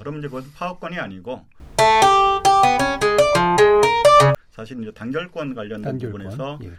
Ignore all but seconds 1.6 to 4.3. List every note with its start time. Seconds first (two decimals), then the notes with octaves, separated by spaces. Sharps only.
1.79 A3
2.02 G4
2.45 G4
2.63 B3
2.79 C#4
3.01 G#3
3.18 D5
3.35 F3
3.58 G#3
3.83 A#4
4.05 D5
4.20 C#3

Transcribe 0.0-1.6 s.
그러면 이제 그것은 파업권이 아니고